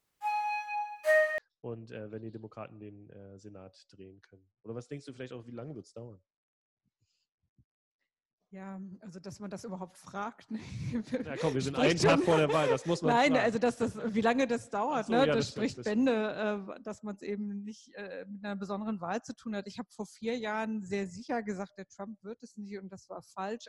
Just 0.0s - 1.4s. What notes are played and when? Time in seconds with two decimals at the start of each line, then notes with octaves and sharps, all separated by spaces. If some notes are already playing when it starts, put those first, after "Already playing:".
0.23 G#5
1.05 D#5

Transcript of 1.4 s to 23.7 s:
und äh, wenn die Demokraten den äh, Senat drehen können. Oder was denkst du vielleicht auch, wie lange wird es dauern? Ja, also dass man das überhaupt fragt. Ne? Ja, komm, wir sind einen Tag vor der Wahl, das muss man Nein, fragen. also dass das, wie lange das dauert, so, ne? Ja, das, das, spricht das Bände, äh, dass man es eben nicht äh, mit einer besonderen Wahl zu tun hat. Ich habe vor vier Jahren sehr sicher gesagt, der Trump wird es nicht und das war falsch.